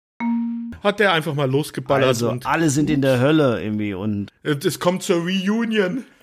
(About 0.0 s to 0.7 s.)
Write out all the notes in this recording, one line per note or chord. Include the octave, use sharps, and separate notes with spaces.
A#3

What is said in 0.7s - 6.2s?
hat der einfach mal losgeballert Also und alle sind in der Hölle irgendwie und es kommt zur Reunion.